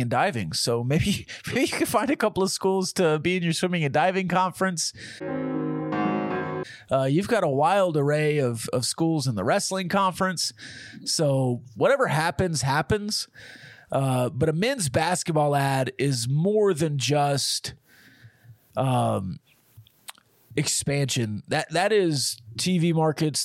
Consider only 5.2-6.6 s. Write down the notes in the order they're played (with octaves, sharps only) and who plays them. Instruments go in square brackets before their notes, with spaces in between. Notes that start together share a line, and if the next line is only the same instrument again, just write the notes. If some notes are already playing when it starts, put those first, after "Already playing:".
Already playing: [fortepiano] F#2 [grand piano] D#3 F#3
[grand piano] C4
D#3
C4
[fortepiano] G#2
[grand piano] F#3
[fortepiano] F#2 [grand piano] D#3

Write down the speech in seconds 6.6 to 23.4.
Uh, you've got a wild array of of schools in the wrestling conference. So whatever happens, happens. Uh, but a men's basketball ad is more than just um, expansion. That that is TV markets.